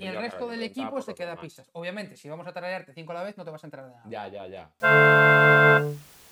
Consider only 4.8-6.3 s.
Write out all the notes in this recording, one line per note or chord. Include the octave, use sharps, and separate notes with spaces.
D3 A3 C5 F5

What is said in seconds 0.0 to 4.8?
Y el resto del equipo se queda pistas. Obviamente, si vamos a tararearte cinco a la vez, no te vas a enterar de nada. Ya, ya, ya.